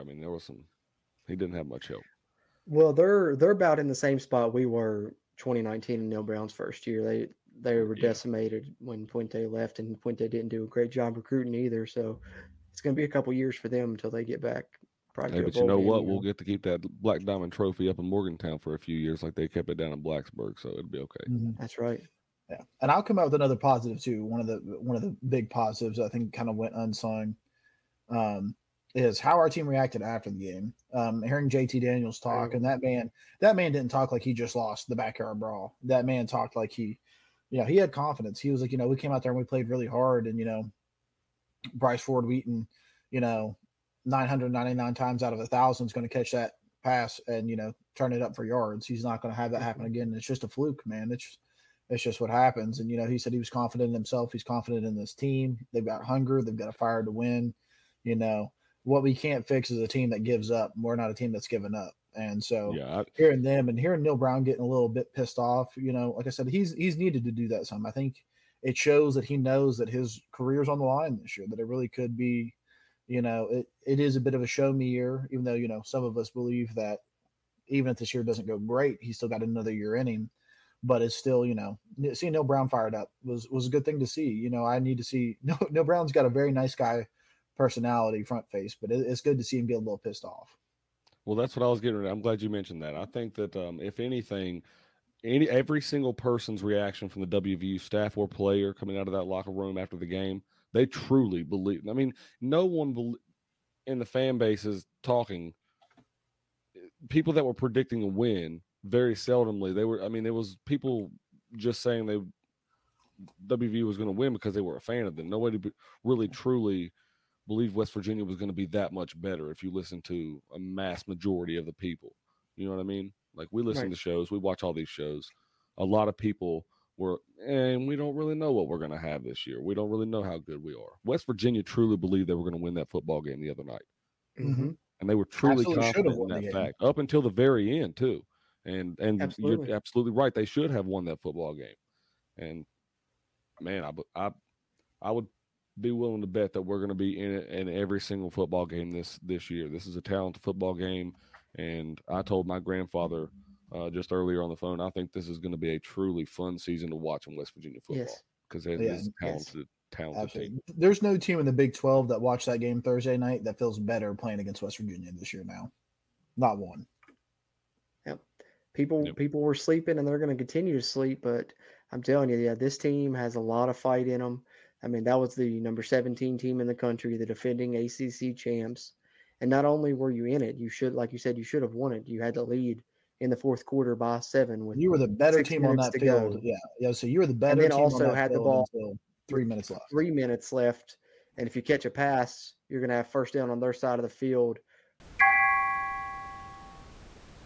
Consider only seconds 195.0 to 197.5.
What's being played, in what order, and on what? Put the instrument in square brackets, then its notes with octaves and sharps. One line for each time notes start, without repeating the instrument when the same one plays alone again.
[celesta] G5 C#6 G#6 B6 C7 D7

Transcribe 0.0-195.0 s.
I mean, there was some. He didn't have much help. Well, they're they're about in the same spot we were 2019 in Neal Brown's first year. They they were yeah. decimated when Fuente left, and Fuente didn't do a great job recruiting either. So it's going to be a couple years for them until they get back. Probably hey, but you know what? We'll get to keep that Black Diamond Trophy up in Morgantown for a few years, like they kept it down in Blacksburg. So it'll be okay. Mm-hmm. That's right. Yeah, and I'll come out with another positive too. One of the one of the big positives I think kind of went unsung um, is how our team reacted after the game. Um, hearing JT Daniels talk, and that man, that man didn't talk like he just lost the backyard brawl. That man talked like he you know, he had confidence. He was like, you know, we came out there and we played really hard, and you know, Bryce Ford Wheaton, you know, 999 times out of a thousand is going to catch that pass and you know turn it up for yards. He's not going to have that happen mm-hmm. again. It's just a fluke, man. It's it's just what happens. And you know, he said he was confident in himself. He's confident in this team. They've got hunger. They've got a fire to win. You know, what we can't fix is a team that gives up. We're not a team that's given up. And so yeah, I, hearing them and hearing Neal Brown getting a little bit pissed off, you know, like I said, he's he's needed to do that some. I think it shows that he knows that his career's on the line this year, that it really could be, you know, it, it is a bit of a show me year, even though, you know, some of us believe that even if this year doesn't go great, he's still got another year in him. But it's still, you know, seeing Neal Brown fired up was was a good thing to see. You know, I need to see Neil, Neal Brown's got a very nice guy personality front face, but it, it's good to see him get a little pissed off. Well, that's what I was getting. At. I'm glad you mentioned that. I think that um, if anything, any every single person's reaction from the WVU staff or player coming out of that locker room after the game, they truly believe. I mean, no one in the fan base is talking. People that were predicting a win very seldomly. They were. I mean, it was people just saying they WVU was going to win because they were a fan of them. Nobody really truly believe West Virginia was going to be that much better if you listen to a mass majority of the people. You know what I mean? Like we listen right. to shows, we watch all these shows. A lot of people were, and we don't really know what we're going to have this year. We don't really know how good we are. West Virginia truly believed they were going to win that football game the other night, mm-hmm. and they were truly absolutely confident in that fact up until the very end too. And and absolutely. you're absolutely right. They should have won that football game. And man, I I I would be willing to bet that we're going to be in it in every single football game this this year. This is a talented football game, and I told my grandfather uh, just earlier on the phone, I think this is going to be a truly fun season to watch in West Virginia football because yes. it yeah, is talented. Yes. Talented Absolutely. team. There's no team in the Big 12 that watched that game Thursday night that feels better playing against West Virginia this year. Now, not one. Yep. People yep. people were sleeping and they're going to continue to sleep, but I'm telling you, yeah, this team has a lot of fight in them. I mean, that was the number 17 team in the country, the defending ACC champs. And not only were you in it, you should, like you said, you should have won it. You had the lead in the fourth quarter by seven. With you were the better team on that field. Go. Yeah, yeah. So you were the better. And then also had the ball three minutes left. Three minutes left, and if you catch a pass, you're going to have first down on their side of the field,